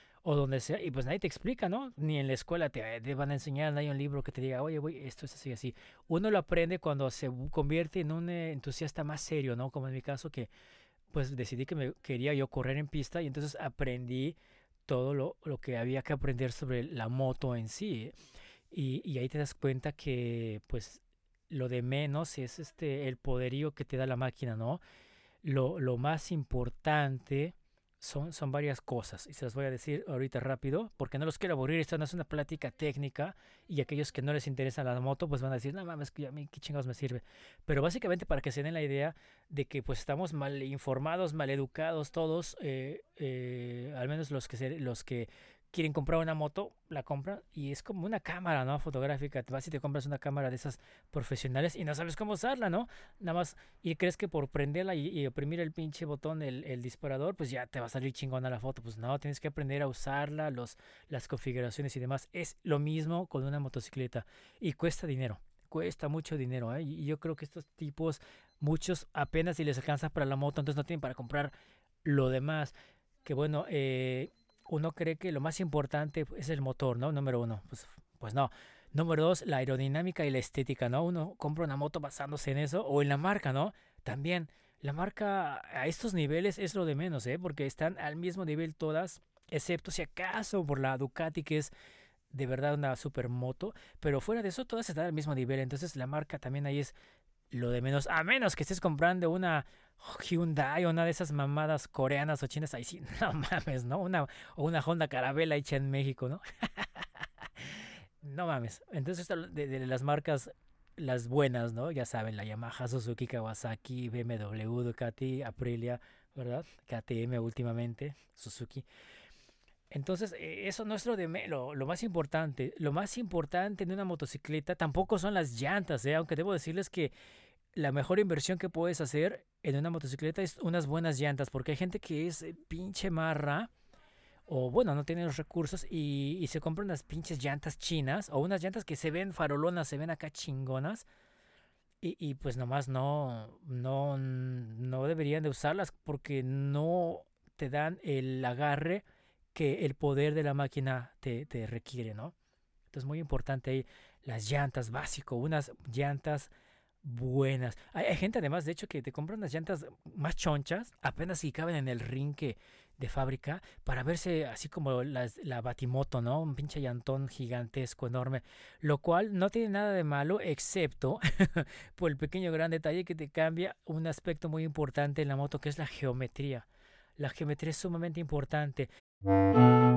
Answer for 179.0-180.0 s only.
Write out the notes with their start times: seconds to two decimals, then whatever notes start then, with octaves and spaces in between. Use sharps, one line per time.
179.24 G2
179.54 B2 A4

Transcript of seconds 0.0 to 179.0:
o donde sea, y pues nadie te explica, ¿no? Ni en la escuela te, van a enseñar, no hay un libro que te diga, oye, güey, esto es así, así. Uno lo aprende cuando se convierte en un eh, entusiasta más serio, ¿no? Como en mi caso, que pues decidí que me quería yo correr en pista y entonces aprendí todo lo, lo que había que aprender sobre la moto en sí. ¿eh? Y, y ahí te das cuenta que pues lo de menos es este el poderío que te da la máquina, ¿no? Lo, lo más importante son, son varias cosas y se las voy a decir ahorita rápido porque no los quiero aburrir, esto no es una plática técnica y aquellos que no les interesa la moto pues van a decir, no mames, a mí qué chingados me sirve. Pero básicamente para que se den la idea de que pues estamos mal informados, mal educados todos, eh, eh, al menos los que, se- los que quieren comprar una moto, la compran y es como una cámara, ¿no? Fotográfica. Te vas y te compras una cámara de esas profesionales y no sabes cómo usarla, ¿no? Nada más, y crees que por prenderla y, oprimir el pinche botón, el, el disparador, pues ya te va a salir chingona la foto. Pues no, tienes que aprender a usarla, los, las configuraciones y demás. Es lo mismo con una motocicleta y cuesta dinero. Cuesta mucho dinero, ¿eh? Y y yo creo que estos tipos, muchos apenas si les alcanza para la moto, entonces no tienen para comprar lo demás. Que bueno, eh, uno cree que lo más importante es el motor, ¿no? Número uno. Pues, pues no. Número dos, la aerodinámica y la estética, ¿no? Uno compra una moto basándose en eso o en la marca, ¿no? También, la marca a estos niveles es lo de menos, ¿eh? Porque están al mismo nivel todas, excepto si acaso por la Ducati, que es de verdad una supermoto, pero fuera de eso todas están al mismo nivel, entonces la marca también ahí es lo de menos, a menos que estés comprando una Hyundai o una de esas mamadas coreanas o chinas, ahí sí, no mames, ¿no? Una, o una Honda Carabela hecha en México, ¿no? no mames. Entonces, de, de las marcas, las buenas, ¿no? Ya saben, la Yamaha, Suzuki, Kawasaki, BMW, Ducati, Aprilia, ¿verdad? KTM últimamente, Suzuki. Entonces, eh, eso no es lo, de lo, lo más importante. Lo más importante en una motocicleta tampoco son las llantas, ¿eh? aunque debo decirles que la mejor inversión que puedes hacer en una motocicleta es unas buenas llantas, porque hay gente que es eh, pinche marra, o bueno, no tiene los recursos y, y se compra unas pinches llantas chinas, o unas llantas que se ven farolonas, se ven acá chingonas, y, y pues nomás no, no, no deberían de usarlas porque no te dan el agarre que el poder de la máquina te, te requiere, ¿no? Entonces, muy importante ahí las llantas básico, unas llantas buenas. Hay, gente además, de hecho, que te compra unas llantas más chonchas, apenas si caben en el rin que de fábrica, para verse así como las, la batimoto, ¿no? Un pinche llantón gigantesco, enorme, lo cual no tiene nada de malo, excepto por el pequeño gran detalle que te cambia un aspecto muy importante en la moto, que es la geometría. La geometría es sumamente importante.